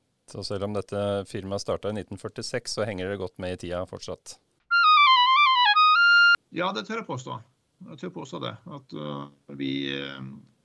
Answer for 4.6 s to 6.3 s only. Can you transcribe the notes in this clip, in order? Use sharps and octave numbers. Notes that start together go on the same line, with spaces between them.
F6
D#6
D6
C6
B5
C6
D6
C6
B5
G#5
D#6
F6